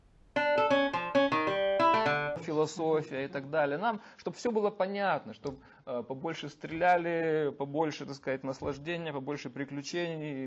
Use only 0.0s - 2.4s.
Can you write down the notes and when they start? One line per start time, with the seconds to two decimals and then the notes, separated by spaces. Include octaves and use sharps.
0.36 D4
0.58 A4
0.70 C#4
0.93 F3
1.15 C#4
1.32 D#3
1.47 G3
1.79 E4
1.94 A3
2.06 D3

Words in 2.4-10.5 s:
философия и так далее. Нам, чтобы все было понятно, чтобы э, побольше стреляли, побольше, так сказать, наслаждения, побольше приключений,